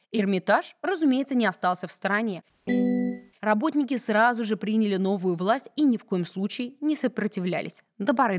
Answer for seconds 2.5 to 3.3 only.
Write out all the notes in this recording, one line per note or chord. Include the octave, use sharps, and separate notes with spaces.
G3 B3 B6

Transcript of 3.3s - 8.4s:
Работники сразу же приняли новую власть и ни в коем случае не сопротивлялись до поры